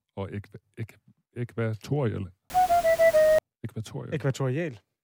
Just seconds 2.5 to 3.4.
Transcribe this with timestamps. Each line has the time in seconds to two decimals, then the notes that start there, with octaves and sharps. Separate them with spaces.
2.54 F#5
2.69 F5
2.83 E5
2.98 E5
3.13 D#5